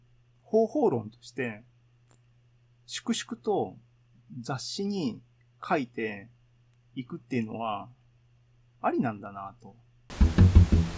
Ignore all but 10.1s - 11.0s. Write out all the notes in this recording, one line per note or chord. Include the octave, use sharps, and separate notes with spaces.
E2
F#2
F2
E2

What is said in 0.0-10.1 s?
方法論として、粛々と雑誌に書いて、行くっていうのは、ありなんだなと、